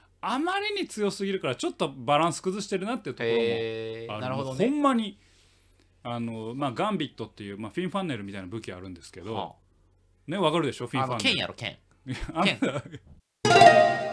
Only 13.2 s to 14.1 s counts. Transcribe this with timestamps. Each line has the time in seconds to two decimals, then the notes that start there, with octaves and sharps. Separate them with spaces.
13.45 G#4
13.50 F4
13.56 G4
13.61 F5
13.66 D#5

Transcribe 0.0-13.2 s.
あまりに強すぎるからちょっとバランス崩してるなっていうところもなるほどね。んまにあの、まあ、ガンビットっていう、まあ、フィンファンネルみたいな武器あるんですけど、はねわかるでしょ？フィンファンネルやろ剣。あんた